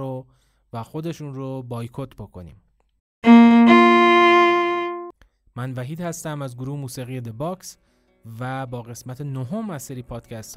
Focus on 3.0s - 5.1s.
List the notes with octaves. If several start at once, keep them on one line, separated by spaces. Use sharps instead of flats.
A#3
F4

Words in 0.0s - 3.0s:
رو و خودشون رو بایکوت بکنیم.